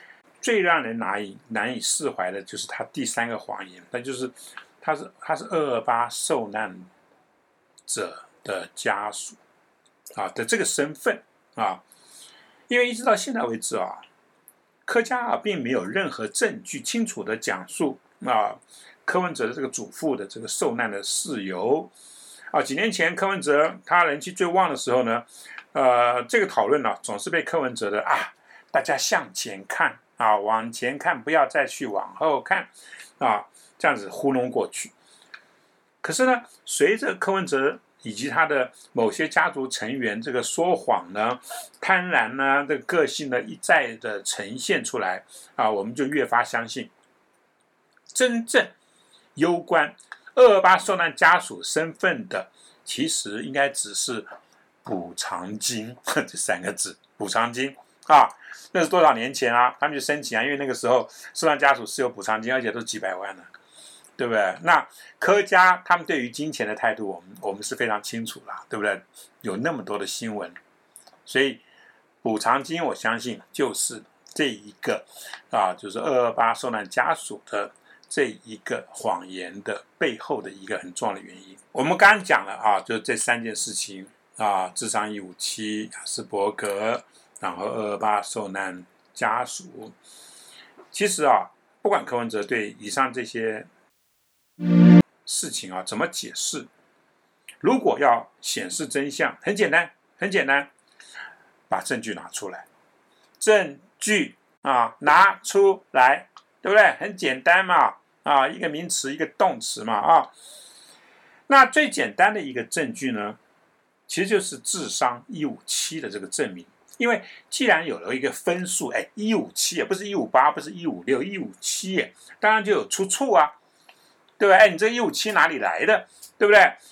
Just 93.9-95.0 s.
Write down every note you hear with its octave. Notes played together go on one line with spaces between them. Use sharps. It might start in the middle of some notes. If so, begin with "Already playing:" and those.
F3 A#3 D4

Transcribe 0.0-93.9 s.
最让人难以难以释怀的就是他第三个谎言，那就是他是他是二二八受难者的家属啊的这个身份啊，因为一直到现在为止啊，柯家啊并没有任何证据清楚的讲述啊柯文哲的这个祖父的这个受难的事由啊。几年前柯文哲他人气最旺的时候呢。呃，这个讨论呢，总是被柯文哲的啊，大家向前看啊，往前看，不要再去往后看啊，这样子糊弄过去。可是呢，随着柯文哲以及他的某些家族成员这个说谎呢、贪婪呢这个个性呢一再的呈现出来啊，我们就越发相信，真正攸关二二八受难家属身份的，其实应该只是。补偿金这三个字，补偿金啊，那是多少年前啊？他们就申请啊，因为那个时候受难家属是有补偿金，而且都几百万呢，对不对？那柯家他们对于金钱的态度，我们我们是非常清楚啦，对不对？有那么多的新闻，所以补偿金，我相信就是这一个啊，就是二二八受难家属的这一个谎言的背后的一个很重要的原因。我们刚刚讲了啊，就是这三件事情。啊，智商一五七，雅斯伯格，然后二二八受难家属。其实啊，不管柯文哲对以上这些